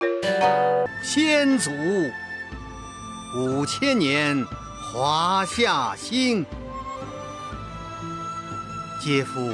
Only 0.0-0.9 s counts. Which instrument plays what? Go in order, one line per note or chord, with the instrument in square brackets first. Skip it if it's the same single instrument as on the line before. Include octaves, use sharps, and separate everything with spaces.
[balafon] F4 A#4 C#5
[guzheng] F#3 G3 [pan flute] D5
[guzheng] C#3 B3 C#4 [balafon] F#5 A#5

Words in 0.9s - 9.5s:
先祖。五千年华夏兴，嗟夫